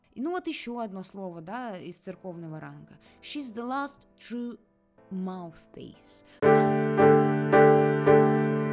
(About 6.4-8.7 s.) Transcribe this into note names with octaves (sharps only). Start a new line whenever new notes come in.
D3 A3 D4 G4
D3 A3 D4 G4
D3 A3 D4 G4
D3 A3 D4 G4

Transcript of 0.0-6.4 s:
И ну вот еще одно слово, да, из церковного ранга. She's the last true mouthpiece.